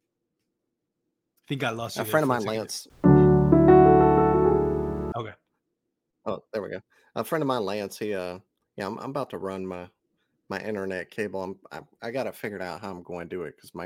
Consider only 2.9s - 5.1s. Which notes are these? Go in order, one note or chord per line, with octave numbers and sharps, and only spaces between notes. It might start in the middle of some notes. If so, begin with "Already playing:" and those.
D2 D3 F#3 D4
E4
F#4
A4
A4
A4
F#4
G#4
F#4